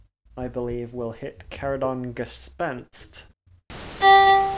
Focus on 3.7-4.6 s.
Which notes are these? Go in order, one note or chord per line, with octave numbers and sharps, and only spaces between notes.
G4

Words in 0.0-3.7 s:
I believe will hit Caradon Gespenst